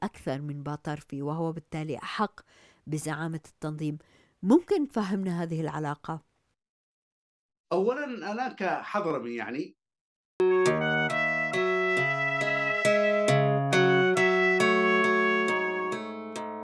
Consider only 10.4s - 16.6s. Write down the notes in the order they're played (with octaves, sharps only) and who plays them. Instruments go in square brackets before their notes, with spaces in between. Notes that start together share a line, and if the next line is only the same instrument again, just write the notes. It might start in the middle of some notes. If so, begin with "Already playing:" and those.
Already playing: [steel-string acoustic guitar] F#3
[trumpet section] C#5
[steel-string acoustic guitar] D#2
[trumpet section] F#5
[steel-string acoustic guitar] D#2 [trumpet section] E5
[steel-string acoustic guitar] F#3 [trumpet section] E5
[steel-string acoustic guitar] C#3
G#3
G#3
C#3
[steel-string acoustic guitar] F#3 [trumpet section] F#5
[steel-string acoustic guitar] F#3 [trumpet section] E5
[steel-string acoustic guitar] A3 [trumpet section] C#5
[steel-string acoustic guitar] F#3
G#2
A3
G#2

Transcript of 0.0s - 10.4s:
أكثر من بطرفي وهو بالتالي أحق بزعامة التنظيم ممكن تفهمنا هذه العلاقة؟ أولا أنا كحضرمي يعني